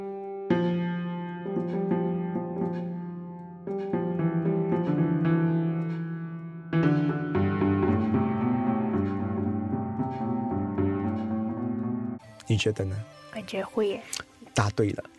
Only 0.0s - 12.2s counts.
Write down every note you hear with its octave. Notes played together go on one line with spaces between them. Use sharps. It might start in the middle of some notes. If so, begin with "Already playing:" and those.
Already playing: G3
F3
G3
F3
G3
F3
F3
G3
F3
G3
F3
E3
G3
F3
D3
E3
E3
E3
D3
D3
G2
G2
G2
A2
C3
B2
A2
G2
A2
G2
A2
C3
C3
A2
B2
A2
G2
G2
A2
A2
A2
B2
B2